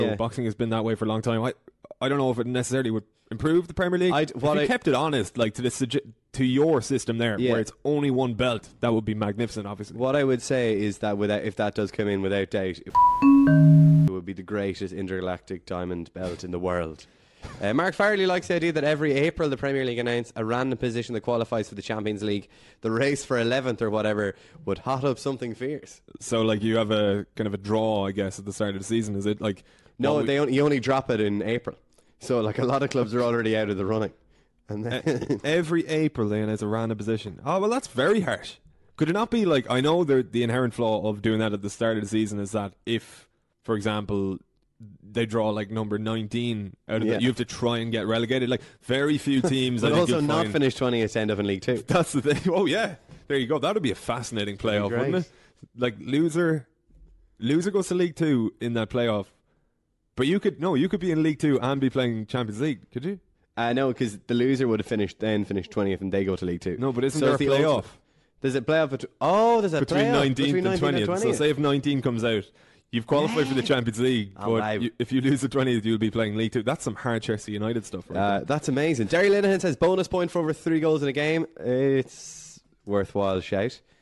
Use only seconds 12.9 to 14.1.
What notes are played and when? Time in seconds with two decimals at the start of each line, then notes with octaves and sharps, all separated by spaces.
12.95 B5
13.22 C#4
13.47 D#3